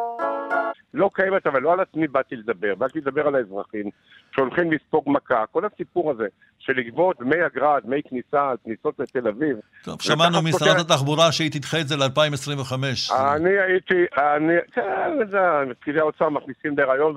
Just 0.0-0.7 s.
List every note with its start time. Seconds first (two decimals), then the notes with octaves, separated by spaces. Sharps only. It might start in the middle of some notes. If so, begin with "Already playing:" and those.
Already playing: A#3
0.19 A3 C#4 E4
0.50 A3 C#4 E4 F5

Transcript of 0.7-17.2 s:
לא קיימת, אבל לא על עצמי באתי לדבר, באתי לדבר על האזרחים שהולכים לספוג מכה. כל הסיפור הזה של לגבות דמי אגרה, דמי כניסה על כניסות לתל אביב. טוב, שמענו משרת התחבורה שהיא תדחה את זה ל-2025. אני הייתי, אני, כן, זה, פקידי האוצר מכניסים להיריון